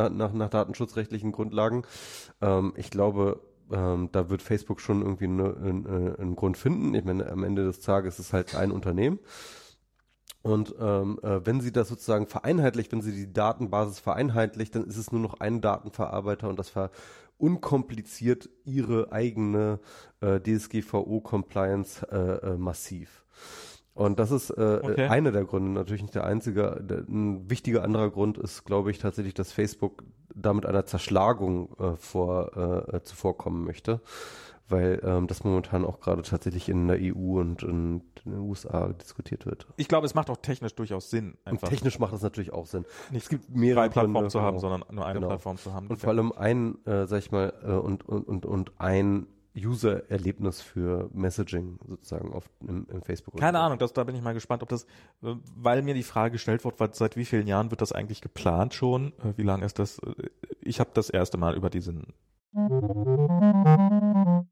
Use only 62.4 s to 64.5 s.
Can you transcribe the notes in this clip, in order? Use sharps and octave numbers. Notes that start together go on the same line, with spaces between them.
G#3
C3
G#2
G2
G#2
C3
D3
F3
G#3
G3
D#3
G3
G#3
G#3
G3
F3